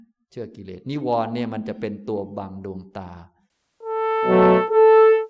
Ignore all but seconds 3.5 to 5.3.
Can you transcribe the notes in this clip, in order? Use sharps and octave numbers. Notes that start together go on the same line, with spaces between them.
A4
B2 F#3 A3
A4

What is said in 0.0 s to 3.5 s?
เชื่อกิเลสนิวรณ์เนี่ยมันจะเป็นตัวบังดวงตา